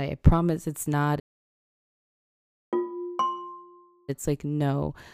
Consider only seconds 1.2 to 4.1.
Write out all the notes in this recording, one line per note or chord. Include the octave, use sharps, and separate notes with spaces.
F4
C6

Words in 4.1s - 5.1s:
It's like, no,